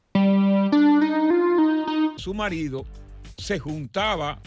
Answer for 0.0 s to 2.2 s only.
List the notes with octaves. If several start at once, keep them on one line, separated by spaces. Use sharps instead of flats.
G3
D4
D#4
F4
D#4
D#4